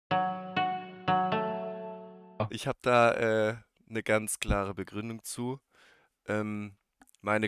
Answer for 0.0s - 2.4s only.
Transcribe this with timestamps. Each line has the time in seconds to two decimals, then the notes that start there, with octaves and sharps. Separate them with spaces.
0.11 F#3
0.56 F#4
1.08 F#3
1.32 A3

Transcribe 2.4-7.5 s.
hab da äh, eine ganz klare Begründung zu. Ähm, meine